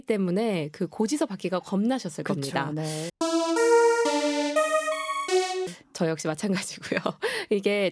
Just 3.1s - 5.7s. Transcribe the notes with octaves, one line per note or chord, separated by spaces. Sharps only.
E4
A#4
D4
D#5
C#6
F#4